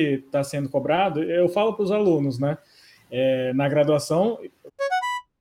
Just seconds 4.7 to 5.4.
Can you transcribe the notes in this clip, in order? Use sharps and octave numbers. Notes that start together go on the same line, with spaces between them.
C#5
F#5
B5